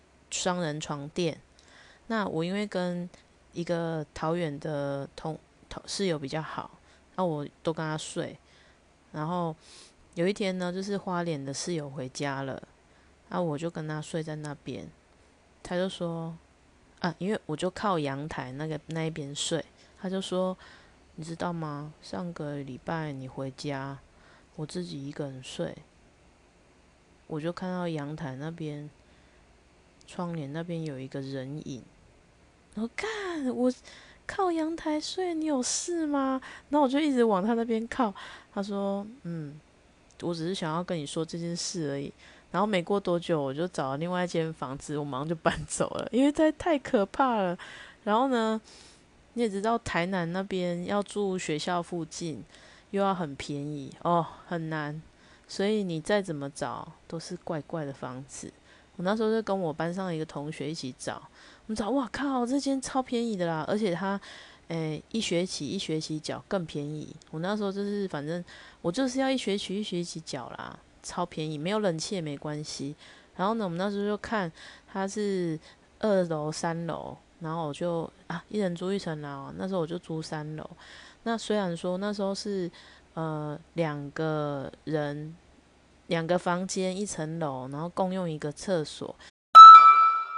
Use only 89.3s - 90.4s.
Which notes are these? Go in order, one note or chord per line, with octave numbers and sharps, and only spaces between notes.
E6
F6
D6